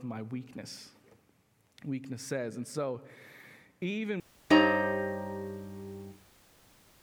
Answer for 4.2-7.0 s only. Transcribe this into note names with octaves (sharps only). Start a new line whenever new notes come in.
G2 D#4 G4 C5 C#5 A#5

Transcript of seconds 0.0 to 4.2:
my weakness. Weakness says. And so, even